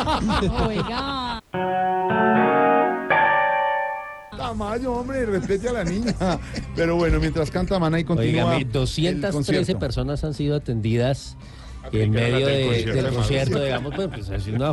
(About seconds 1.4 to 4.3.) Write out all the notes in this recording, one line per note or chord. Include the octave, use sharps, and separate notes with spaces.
F#3
F#3 A3
F#3 A#3 C#4 D#4
C#5 D5 G5 A5 A#5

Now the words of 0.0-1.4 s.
Oiga.